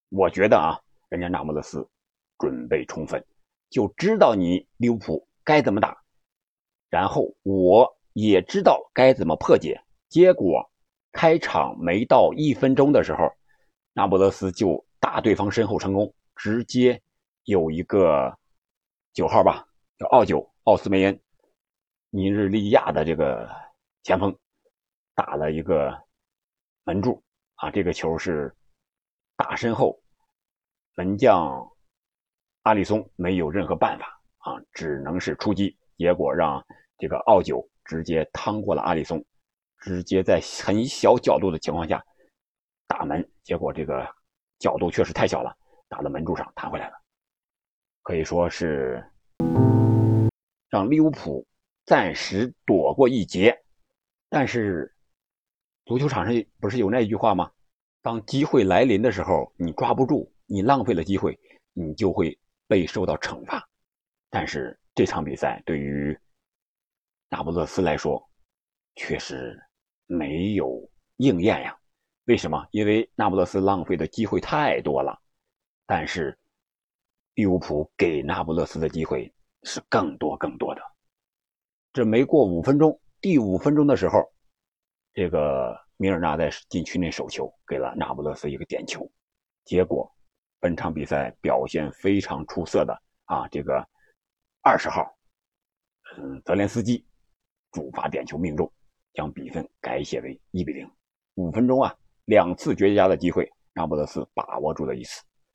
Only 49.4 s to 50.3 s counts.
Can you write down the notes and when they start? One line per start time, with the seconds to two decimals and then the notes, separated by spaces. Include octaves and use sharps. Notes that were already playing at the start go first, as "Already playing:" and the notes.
Already playing: C3 E3 B3
49.55 A2 C3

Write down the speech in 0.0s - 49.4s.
我觉得啊。人家那不勒斯准备充分，就知道你利物浦该怎么打，然后我也知道该怎么破解。结果开场没到一分钟的时候，那不勒斯就打对方身后成功，直接有一个九号吧，叫奥九奥斯梅恩，尼日利亚的这个前锋打了一个门柱啊，这个球是打身后，门将阿里松没有任何办法啊，只能是出击，结果让这个奥九直接趟过了阿里松，直接在很小角度的情况下。打门，结果这个角度确实太小了，打到门柱上弹回来了，可以说是